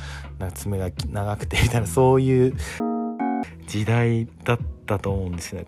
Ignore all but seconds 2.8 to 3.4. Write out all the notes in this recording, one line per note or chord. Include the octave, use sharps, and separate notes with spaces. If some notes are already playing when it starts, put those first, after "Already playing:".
Already playing: A#3 D#4 G#4
A#3 C#4 F#4 F#5